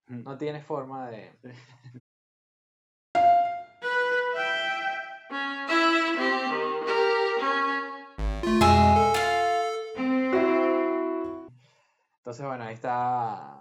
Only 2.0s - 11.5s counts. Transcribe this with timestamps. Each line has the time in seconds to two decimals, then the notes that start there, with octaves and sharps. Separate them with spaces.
3.15 F5
3.82 B4
4.33 E5 G5
5.31 C#4
5.68 E4 E5
6.17 C4 G4
6.50 D#3
6.85 G4 A#4
7.39 C#4
8.18 G#1
8.43 A3 F4
8.61 F2 B2 G#3 G#4 E5
8.96 A4
9.14 F4 F5
9.95 C4
10.33 E4 F#4